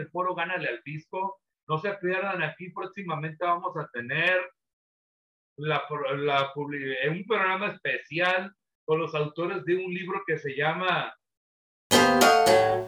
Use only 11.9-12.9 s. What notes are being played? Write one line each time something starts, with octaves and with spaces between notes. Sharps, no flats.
D#2 B3 G4 C5 F5
A3 D#5 F5 F#5
D#2 A2 F#3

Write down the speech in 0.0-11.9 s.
el foro Gánale al Fisco. No se pierdan aquí, próximamente vamos a tener la, la, un programa especial con los autores de un libro que se llama